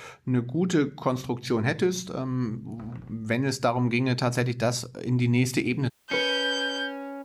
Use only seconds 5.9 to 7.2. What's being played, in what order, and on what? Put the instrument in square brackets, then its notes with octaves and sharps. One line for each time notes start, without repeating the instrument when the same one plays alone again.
[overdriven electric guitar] C#4 [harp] B4 C#7 [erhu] G6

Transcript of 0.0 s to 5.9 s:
eine gute Konstruktion hättest, ähm, wenn es darum ginge, tatsächlich das in die nächste Ebene